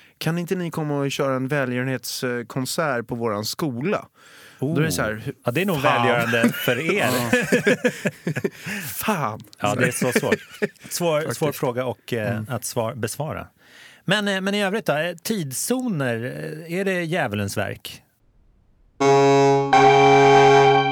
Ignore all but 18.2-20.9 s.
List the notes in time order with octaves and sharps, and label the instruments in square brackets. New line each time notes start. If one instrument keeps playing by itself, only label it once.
[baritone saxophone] C#3
[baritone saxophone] C#3 [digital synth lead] G5